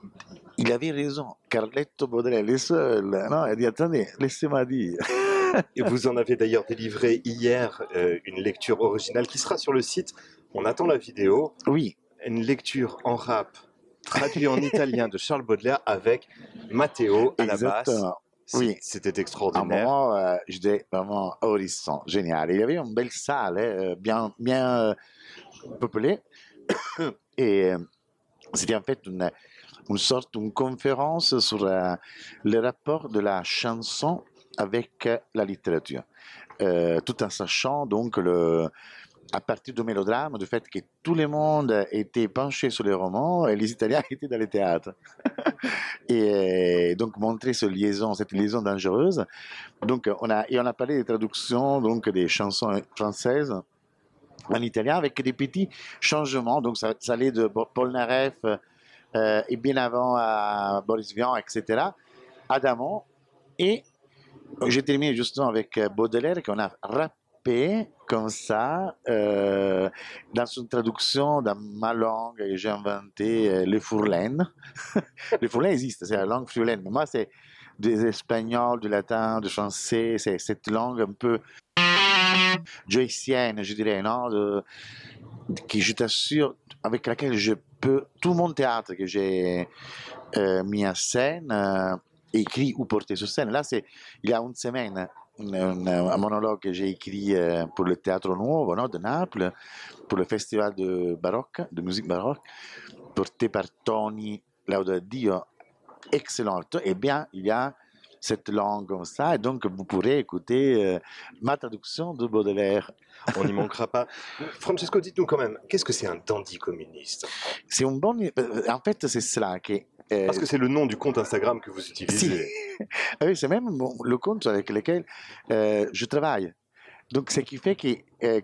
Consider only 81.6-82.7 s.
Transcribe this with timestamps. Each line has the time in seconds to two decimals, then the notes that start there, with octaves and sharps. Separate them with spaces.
81.77 F3
81.96 G3
82.16 F#3
82.34 F#3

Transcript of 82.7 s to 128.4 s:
joycienne, je dirais, non, qui je t'assure, avec laquelle je peux, tout mon théâtre que j'ai euh, mis en scène, écrit ou porté sur scène, là c'est, il y a une semaine, un, monologue que j'ai écrit euh, pour le Théâtre Nuovo non, de Naples, pour le festival de baroque, de musique baroque, porté par Tony Laudadio, excellent. Eh bien, il y a cette langue comme ça, et donc vous pourrez écouter euh, ma traduction de Baudelaire. On n'y manquera pas. Francesco, dites-nous quand même, qu'est-ce que c'est un dandy communiste? C'est un bon... euh, En fait, c'est cela que... Parce que c'est le nom du compte Instagram que vous utilisez. Ah oui, c'est même le compte avec lequel euh, je travaille. Donc, ce qui fait que euh,